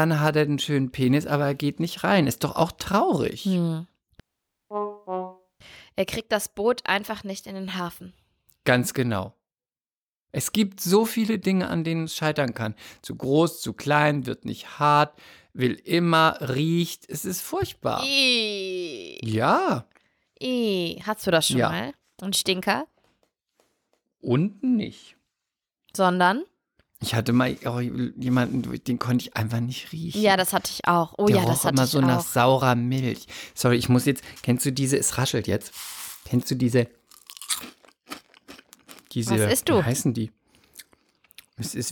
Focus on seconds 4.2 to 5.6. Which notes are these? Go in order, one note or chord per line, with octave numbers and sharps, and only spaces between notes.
G#3
F#3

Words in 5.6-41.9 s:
Er kriegt das Boot einfach nicht in den Hafen. Ganz genau. Es gibt so viele Dinge, an denen es scheitern kann. Zu groß, zu klein, wird nicht hart, will immer, riecht. Es ist furchtbar. Ih. Ja. Ih. Hast du das schon Ja. mal? Ein Stinker? Unten nicht. Sondern? Ich hatte mal auch jemanden, den konnte ich einfach nicht riechen. Ja, das hatte ich auch. Oh Der ja, das hatte immer ich so auch. nach saurer Milch. Sorry, ich muss jetzt. Kennst du diese? Es raschelt jetzt. Kennst du diese? Diese. Was isst du? Wie heißen die? Es ist